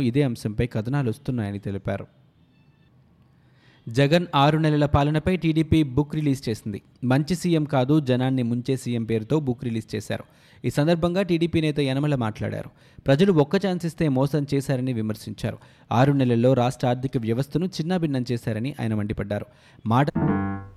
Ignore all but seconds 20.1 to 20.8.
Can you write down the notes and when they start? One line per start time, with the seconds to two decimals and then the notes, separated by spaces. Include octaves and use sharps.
20.15 E2
20.21 D3
20.28 G2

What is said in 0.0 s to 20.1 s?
ఇదే అంశంపై కథనాలు వస్తున్నాయని తెలిపారు. జగన్ ఆరు నెలల పాలనపై టీడీపీ బుక్ రిలీజ్ చేసింది. మంచి సీఎం కాదు జనాన్ని ముంచే సీఎం పేరుతో బుక్ రిలీజ్ చేశారు. ఈ సందర్భంగా టీడీపీ నేత యనమల మాట్లాడారు. ప్రజలు ఒక్క ఛాన్స్ ఇస్తే మోసం చేశారని విమర్శించారు. ఆరు నెలల్లో రాష్ట్ర ఆర్థిక వ్యవస్థను చిన్నాభిన్నం చేశారని ఆయన మండిపడ్డారు. మాట